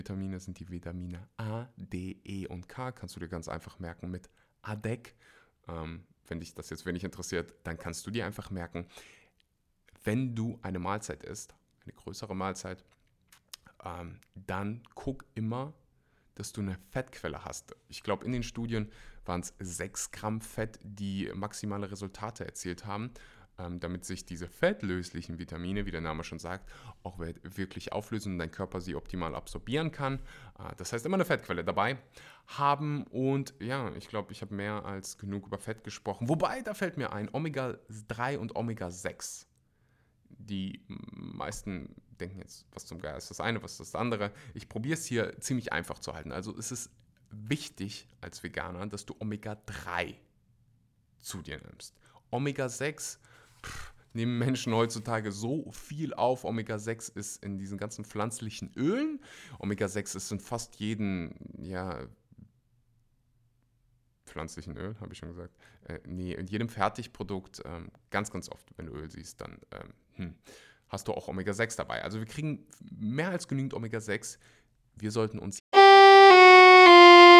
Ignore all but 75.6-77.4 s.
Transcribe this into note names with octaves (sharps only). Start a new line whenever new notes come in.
G4
F#4
F4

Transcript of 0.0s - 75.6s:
Vitamine sind die Vitamine A, D, E und K. Kannst du dir ganz einfach merken mit ADEC. Ähm, wenn dich das jetzt wenig interessiert, dann kannst du dir einfach merken, wenn du eine Mahlzeit isst, eine größere Mahlzeit, ähm, dann guck immer, dass du eine Fettquelle hast. Ich glaube, in den Studien waren es 6 Gramm Fett, die maximale Resultate erzielt haben, ähm, damit sich diese fettlöslichen Vitamine, wie der Name schon sagt, auch wirklich auflösen und dein Körper sie optimal absorbieren kann. Äh, das heißt, immer eine Fettquelle dabei haben. Und ja, ich glaube, ich habe mehr als genug über Fett gesprochen. Wobei, da fällt mir ein, Omega-3 und Omega-6 die meisten denken jetzt, was zum Geier ist das eine, was ist das andere. Ich probiere es hier ziemlich einfach zu halten. Also es ist wichtig als Veganer, dass du Omega-3 zu dir nimmst. Omega-6 nehmen Menschen heutzutage so viel auf. Omega-6 ist in diesen ganzen pflanzlichen Ölen. Omega-6 ist in fast jedem ja, pflanzlichen Öl, habe ich schon gesagt. Äh, nee, in jedem Fertigprodukt, ähm, ganz, ganz oft, wenn du Öl siehst, dann ähm, hm, hast du auch Omega-6 dabei. Also wir kriegen mehr als genügend Omega-6. Wir sollten uns